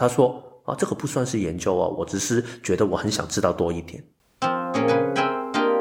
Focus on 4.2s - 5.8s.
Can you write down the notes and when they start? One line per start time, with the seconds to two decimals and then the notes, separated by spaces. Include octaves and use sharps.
4.42 F3 C4
4.74 A#2 A#3 C#4 G#4
4.88 C#3 B4 G#5
5.16 C4 A#4 E5 G5 G#5 B5
5.54 A#3 D4 F4 G4 D#5